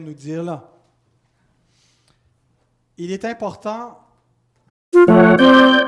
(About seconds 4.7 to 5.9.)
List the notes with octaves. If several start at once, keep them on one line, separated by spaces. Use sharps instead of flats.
F4
F3 A3 C#5 F#5
C4 D5 G6